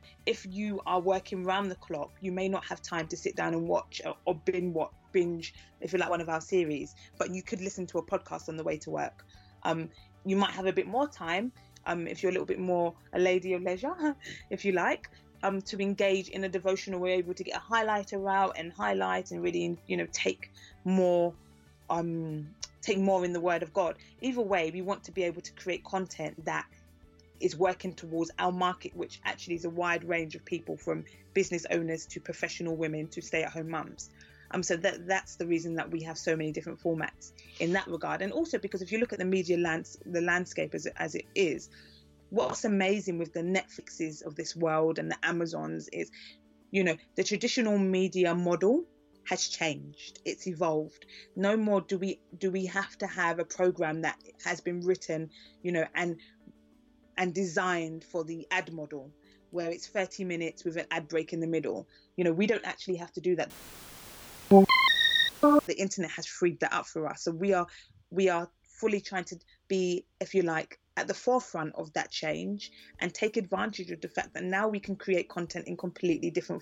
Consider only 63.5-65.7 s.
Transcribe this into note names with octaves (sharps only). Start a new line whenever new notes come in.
G3
C6
A#6
D4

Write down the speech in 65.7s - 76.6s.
The internet has freed that up for us. So we are we are fully trying to be, if you like, at the forefront of that change and take advantage of the fact that now we can create content in completely different